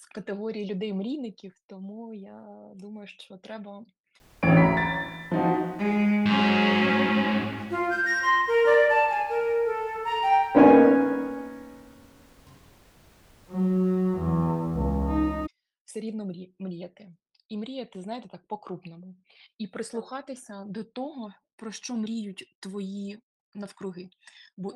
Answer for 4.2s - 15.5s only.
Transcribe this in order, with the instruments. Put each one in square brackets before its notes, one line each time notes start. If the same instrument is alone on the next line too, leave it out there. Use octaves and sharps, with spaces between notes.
[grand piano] D1 A1 D2 C#5 D7
A#5 B5 B6
A6
F3 D#4 F#4
[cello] G#3
[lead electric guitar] G#2 [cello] F#3 C#4
[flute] F4
G6
A#6
C6
A#4
D5
A5
G#5
A#4
A4
A#5
G5
[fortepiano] A#3 B3 C#4 D#4 C#5 G#5
[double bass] F#3
E2
C#2
D#4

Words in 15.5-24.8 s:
все рівно мріяти. І мріяти, знаєте, так по-крупному. І прислухатися до того, про що мріють твої навкруги. Бо